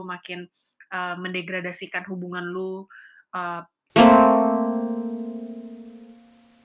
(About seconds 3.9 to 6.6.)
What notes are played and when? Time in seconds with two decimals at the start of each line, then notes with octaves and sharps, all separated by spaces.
3.96 A3 A#3 C4